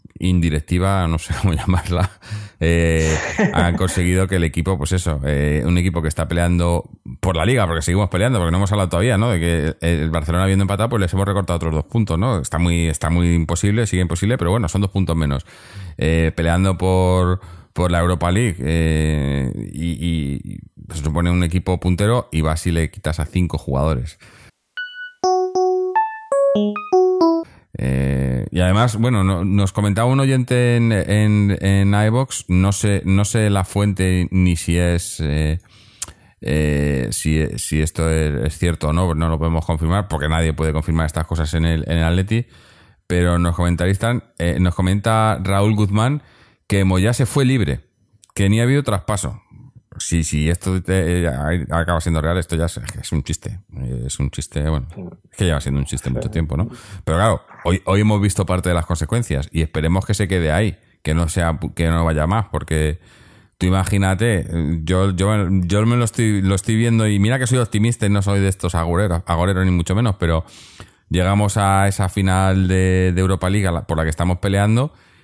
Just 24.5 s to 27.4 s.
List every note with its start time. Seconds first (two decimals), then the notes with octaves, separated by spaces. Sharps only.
24.77 F#6
25.24 F#4
25.55 F#4
25.96 A5
26.32 C#5
26.55 G#3
26.76 D#6
26.93 F#4
27.21 E4